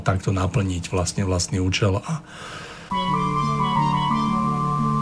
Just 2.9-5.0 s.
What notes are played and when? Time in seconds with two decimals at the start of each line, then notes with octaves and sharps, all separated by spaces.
2.91 F#3 B5 C#6
3.08 D3
3.13 C6 D6
3.25 D3
3.36 C6 D6
3.43 A3
3.59 F#3 B5 C#6
3.76 D3 A#5 C6
3.93 D3 B5 C#6
4.10 A3 C6 D6
4.28 F#3
4.44 D3
4.62 D3
4.79 A3